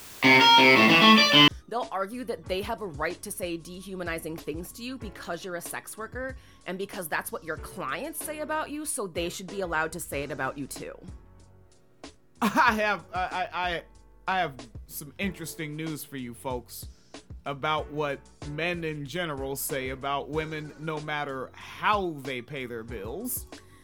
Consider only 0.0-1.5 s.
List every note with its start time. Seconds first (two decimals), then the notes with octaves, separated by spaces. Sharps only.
0.24 C3
0.41 A#4
0.58 C3
0.77 A2
0.89 E3
1.02 A3
1.18 D5
1.33 D3